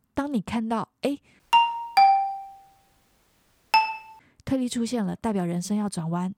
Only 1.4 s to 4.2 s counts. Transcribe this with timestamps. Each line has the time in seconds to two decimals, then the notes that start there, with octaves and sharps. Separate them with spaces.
1.53 A#5
1.97 G5
3.74 A5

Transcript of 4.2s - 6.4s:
推力出现了，代表人生要转弯。